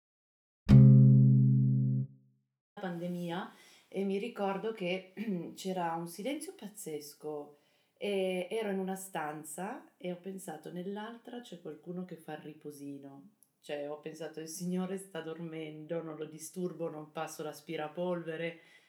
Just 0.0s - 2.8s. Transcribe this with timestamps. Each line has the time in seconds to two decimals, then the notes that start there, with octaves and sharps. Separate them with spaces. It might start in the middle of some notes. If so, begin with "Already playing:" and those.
0.69 C3 G#3